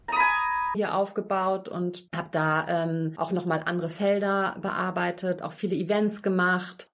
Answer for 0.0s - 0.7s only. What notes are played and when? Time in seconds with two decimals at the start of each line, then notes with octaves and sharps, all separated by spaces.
0.08 A#5
0.12 D#6
0.16 B5
0.20 G#5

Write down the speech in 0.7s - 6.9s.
hier aufgebaut und habe da ähm, auch nochmal andere Felder bearbeitet, auch viele Events gemacht